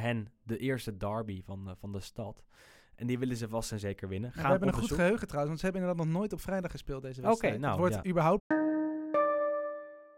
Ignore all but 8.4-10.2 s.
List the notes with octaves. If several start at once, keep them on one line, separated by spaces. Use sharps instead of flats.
D#4
D5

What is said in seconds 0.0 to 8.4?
hen de eerste derby van, van de stad. En die willen ze vast en zeker winnen. Ja, we hebben een goed geheugen trouwens, want ze hebben inderdaad nog nooit op vrijdag gespeeld deze wedstrijd. nou, het wordt ja. überhaupt